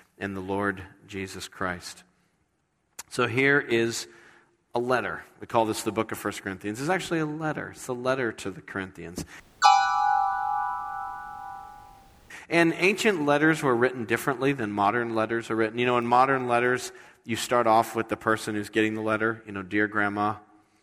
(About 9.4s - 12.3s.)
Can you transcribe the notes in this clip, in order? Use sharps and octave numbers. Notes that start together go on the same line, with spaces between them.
G5 G#5 B5 D6 E6 F#6